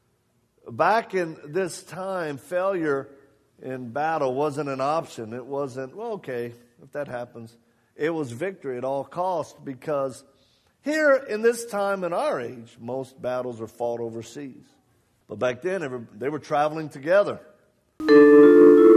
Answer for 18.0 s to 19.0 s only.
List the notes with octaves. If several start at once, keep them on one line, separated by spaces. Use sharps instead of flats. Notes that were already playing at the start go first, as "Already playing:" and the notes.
Already playing: D#4
D4 A4
F4
E4